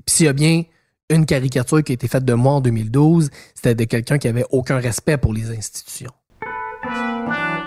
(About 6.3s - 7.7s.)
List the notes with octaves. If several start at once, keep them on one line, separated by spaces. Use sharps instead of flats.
A4 B4
A#3 C4 B4 A5
E3 F#3 D4 F#6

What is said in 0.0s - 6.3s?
Puis s'il y a bien une caricature qui a été faite de moi en 2012, c'était de quelqu'un qui avait aucun respect pour les institutions.